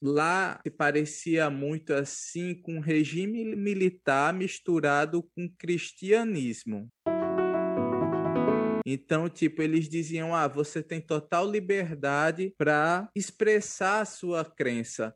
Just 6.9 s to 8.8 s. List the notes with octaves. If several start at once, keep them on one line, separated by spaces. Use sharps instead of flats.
F#3 E4
F#4
F#3
F#4
F#3 E4
A2 B3
F#4
E3 E4
F#4
E3 E4
B3
E3 A3